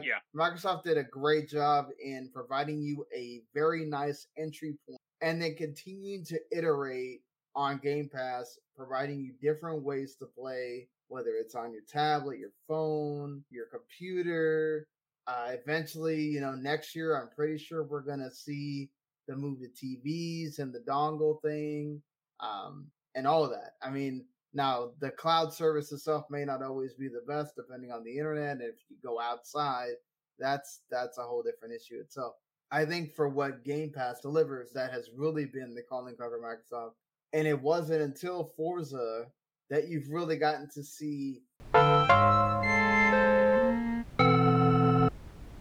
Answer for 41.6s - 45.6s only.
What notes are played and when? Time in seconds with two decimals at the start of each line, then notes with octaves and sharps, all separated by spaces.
41.74 D3 A4 B4 F5 G5 E6
42.09 G#2 C#5 F5 C6
42.63 G#3 A4 C7
43.12 C5
43.60 A#3
44.19 B2 E3 C4 A4 F#5 E6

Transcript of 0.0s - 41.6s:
yeah. Microsoft did a great job in providing you a very nice entry point, and then continuing to iterate on Game Pass, providing you different ways to play, whether it's on your tablet, your phone, your computer. Uh, eventually, you know, next year, I'm pretty sure we're gonna see the move to TVs and the dongle thing, um, and all of that. I mean, now, the cloud service itself may not always be the best, depending on the internet. And if you go outside, that's that's a whole different issue itself. I think for what Game Pass delivers, that has really been the calling card for Microsoft. And it wasn't until Forza that you've really gotten to see